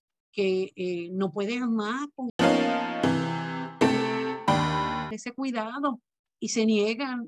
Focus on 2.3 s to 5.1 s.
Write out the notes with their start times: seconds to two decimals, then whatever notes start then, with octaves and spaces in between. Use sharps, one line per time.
2.39 F3 A#3 B3 C#4 D#4 F5
3.03 C3 E3
3.81 C3 A3 C4 A5
4.48 D#2 D4 G5 B5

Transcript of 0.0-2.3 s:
que eh, no pueden más con